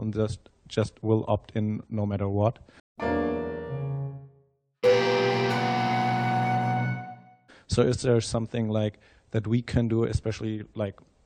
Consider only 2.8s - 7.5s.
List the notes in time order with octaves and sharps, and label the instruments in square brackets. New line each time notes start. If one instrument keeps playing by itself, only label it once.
[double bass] E2 F#3 [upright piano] A#3 D4
[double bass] C#3
[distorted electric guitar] B1 A#2 [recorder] G4 [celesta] B4
[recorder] F#5